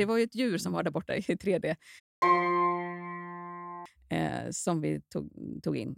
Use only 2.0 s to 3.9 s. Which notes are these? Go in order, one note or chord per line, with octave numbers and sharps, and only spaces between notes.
F3 C6